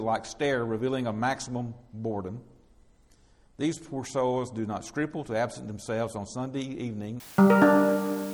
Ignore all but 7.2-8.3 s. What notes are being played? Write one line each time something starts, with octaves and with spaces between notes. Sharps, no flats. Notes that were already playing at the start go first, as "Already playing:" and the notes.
G3
A#4
D4